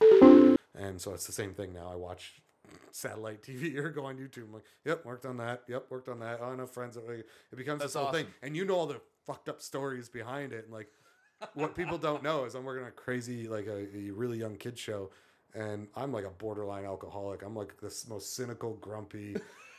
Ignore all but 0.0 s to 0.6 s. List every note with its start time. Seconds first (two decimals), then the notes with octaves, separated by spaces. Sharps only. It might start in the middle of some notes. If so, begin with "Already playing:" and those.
0.01 A4
0.11 G4
0.22 C4 D4 F4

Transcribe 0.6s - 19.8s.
And so it's the same thing now. I watch satellite TV or go on YouTube. I'm like, yep, worked on that. Yep, worked on that. Oh, enough friends. It becomes this That's whole thing. And you know all the fucked up stories behind it. And like, what people don't know is I'm working on a crazy, like a, a really young kid show, and I'm like a borderline alcoholic. I'm like this most cynical, grumpy,